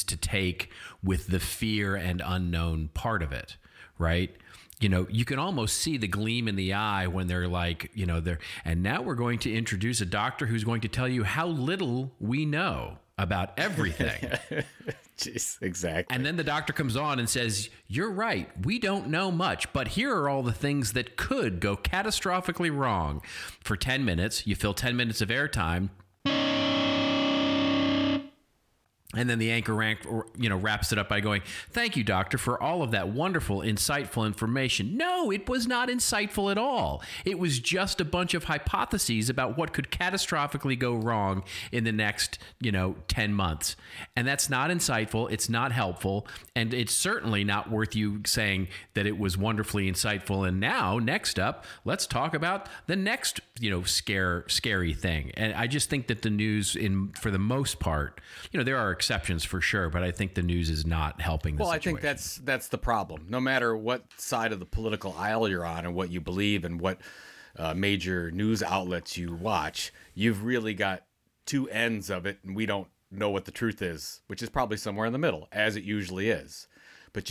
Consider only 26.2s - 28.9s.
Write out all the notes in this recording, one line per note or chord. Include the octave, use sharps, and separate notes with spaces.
C#4 D#4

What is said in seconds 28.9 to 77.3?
And then the anchor rank, you know, wraps it up by going, "Thank you, doctor, for all of that wonderful, insightful information." No, it was not insightful at all. It was just a bunch of hypotheses about what could catastrophically go wrong in the next, you know, ten months, and that's not insightful. It's not helpful, and it's certainly not worth you saying that it was wonderfully insightful. And now, next up, let's talk about the next, you know, scare, scary thing. And I just think that the news, in for the most part, you know, there are exceptions for sure, but I think the news is not helping. The Well, I think that's that's the problem. No matter what side of the political aisle you're on and what you believe and what uh, major news outlets you watch, you've really got two ends of it, and we don't know what the truth is, which is probably somewhere in the middle, as it usually is. But